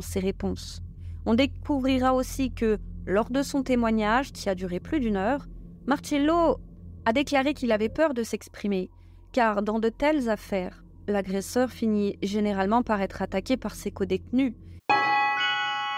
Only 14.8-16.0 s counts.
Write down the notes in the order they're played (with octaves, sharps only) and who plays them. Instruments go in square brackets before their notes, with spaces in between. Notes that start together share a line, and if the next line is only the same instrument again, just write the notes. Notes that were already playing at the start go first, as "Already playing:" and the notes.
[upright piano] G#5 [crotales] C#6 E6 B6
[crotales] F#6 C#7 F#7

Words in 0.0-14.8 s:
ses réponses. On découvrira aussi que, lors de son témoignage, qui a duré plus d'une heure, Marcello a déclaré qu'il avait peur de s'exprimer, car dans de telles affaires, l'agresseur finit généralement par être attaqué par ses codétenus,